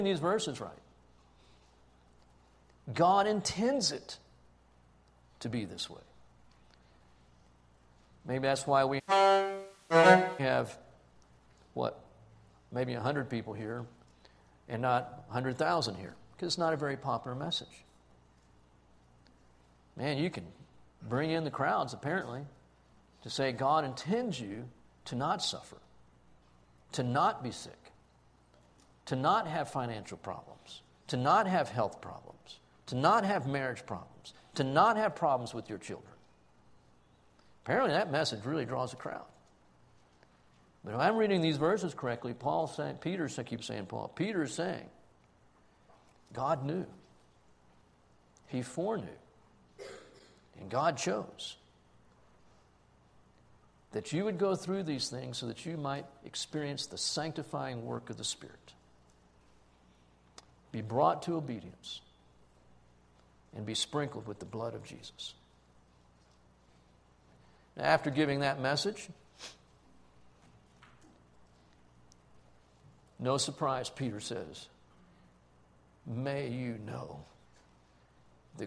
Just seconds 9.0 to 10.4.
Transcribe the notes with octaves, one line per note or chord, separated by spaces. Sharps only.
G3
E3
F#3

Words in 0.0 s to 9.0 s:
these verses right, God intends it to be this way. Maybe that's why we